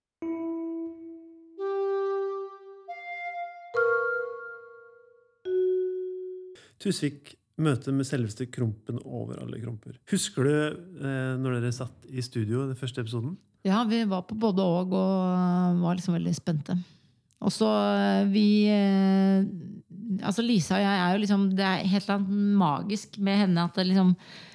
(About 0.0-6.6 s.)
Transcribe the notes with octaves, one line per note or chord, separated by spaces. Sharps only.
E4
G4
F5
A#4 B4 C#6 F6
F#4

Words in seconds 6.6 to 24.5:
Tusvik møte med selveste krompen over alle kromper. Husker du eh, når dere satt i studio den første episoden? Ja, vi var på både og og var liksom veldig spente. Og så eh, vi eh, Altså Lisa og jeg er jo liksom Det er helt annet magisk med henne at det liksom